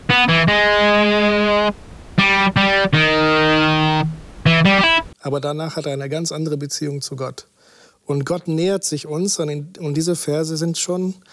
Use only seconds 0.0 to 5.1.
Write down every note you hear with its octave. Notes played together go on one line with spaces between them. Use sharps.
B3
E3
G#3
G3
G3
D#3
E3
G3
G4
E4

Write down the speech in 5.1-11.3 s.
Aber danach hat er eine ganz andere Beziehung zu Gott. Und Gott nähert sich uns und diese Verse sind schon